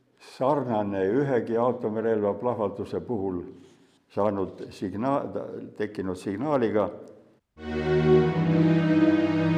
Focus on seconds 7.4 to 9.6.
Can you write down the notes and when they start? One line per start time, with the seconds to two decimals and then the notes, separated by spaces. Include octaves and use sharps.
7.55 D#2 D#3 F#4
8.11 G2 E3
8.40 D#4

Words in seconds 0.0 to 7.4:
sarnane ühegi aatomirelva plahvatuse puhul saanud signaal, tekkinud signaaliga